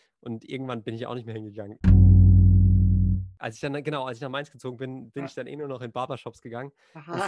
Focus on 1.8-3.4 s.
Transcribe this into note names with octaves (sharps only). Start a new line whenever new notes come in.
G#1 F#2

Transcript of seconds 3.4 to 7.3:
Als ich dann, genau, als ich nach Mainz gezogen bin, bin Ja. ich dann eh nur noch in Barbershops gegangen Aha.